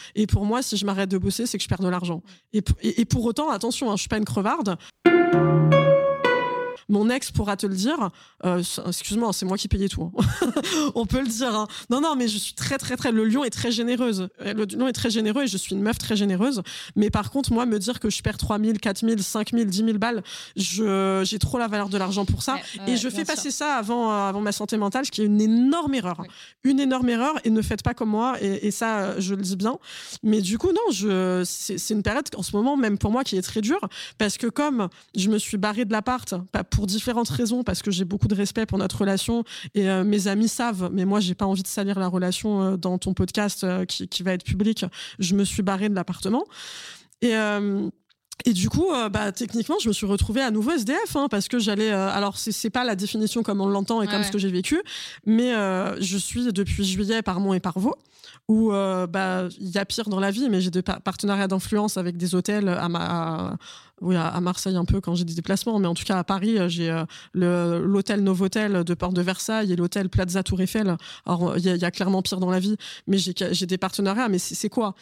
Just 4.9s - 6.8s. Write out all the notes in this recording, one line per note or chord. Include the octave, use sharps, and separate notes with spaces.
F4
D#2
C#5
B4